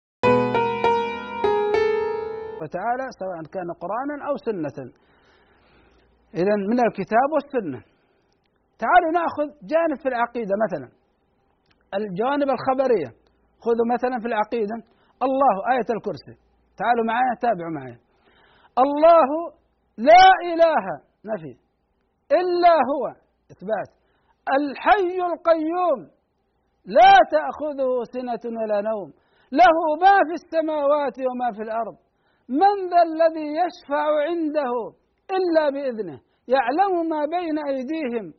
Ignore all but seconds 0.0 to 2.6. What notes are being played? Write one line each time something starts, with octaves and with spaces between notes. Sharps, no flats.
B2 G#3 B3 B4
A#4
A#4
G#4
A4